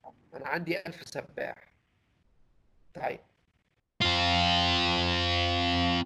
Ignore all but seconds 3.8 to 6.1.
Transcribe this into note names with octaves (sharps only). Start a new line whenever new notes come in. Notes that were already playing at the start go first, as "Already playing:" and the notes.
C4 F4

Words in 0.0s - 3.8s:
أنا عندي 1000 سباح. طيب.